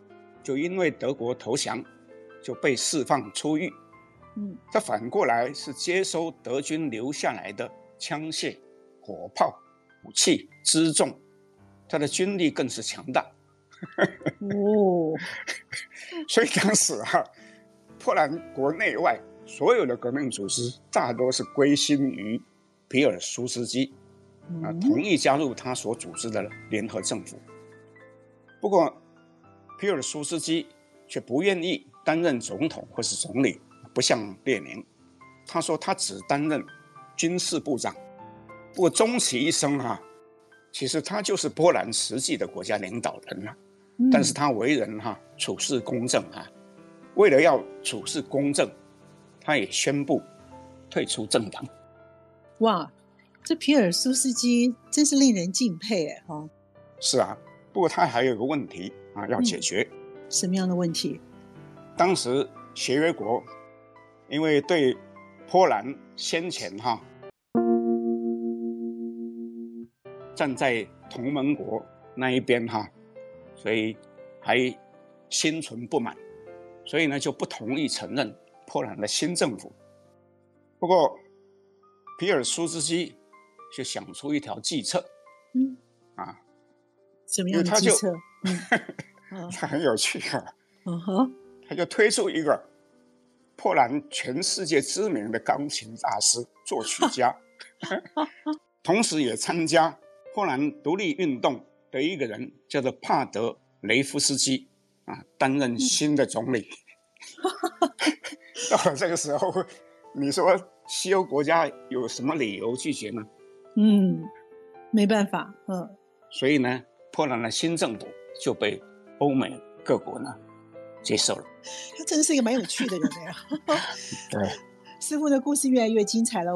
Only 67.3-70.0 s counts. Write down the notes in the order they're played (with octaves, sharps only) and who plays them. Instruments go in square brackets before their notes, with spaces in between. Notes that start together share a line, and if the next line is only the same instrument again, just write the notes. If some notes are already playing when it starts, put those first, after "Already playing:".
[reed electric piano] A#3 F4